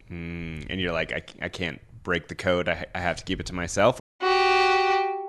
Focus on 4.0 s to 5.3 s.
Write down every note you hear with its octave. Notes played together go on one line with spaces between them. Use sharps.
F#4 G4